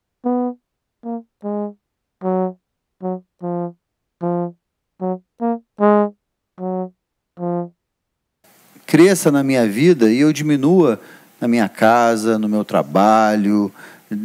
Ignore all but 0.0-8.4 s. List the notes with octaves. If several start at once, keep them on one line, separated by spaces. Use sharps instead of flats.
B3
A#3
G#3
F#3
F#3
F3
F3
F#3
A#3
G#3
F#3
F3